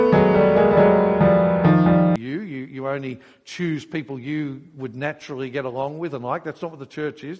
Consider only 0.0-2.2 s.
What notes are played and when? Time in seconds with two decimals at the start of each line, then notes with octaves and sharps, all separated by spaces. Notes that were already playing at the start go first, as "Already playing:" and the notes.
Already playing: A3 B3
0.12 F#3 G#3
0.34 G3 A3
0.55 G#3 A#3
0.71 G3
0.77 F#3 G#3
1.20 F3 G3
1.64 D#3 F3
1.86 F3 G3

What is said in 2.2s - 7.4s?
you. You, you only choose people you would naturally get along with and like. That's not what the church is.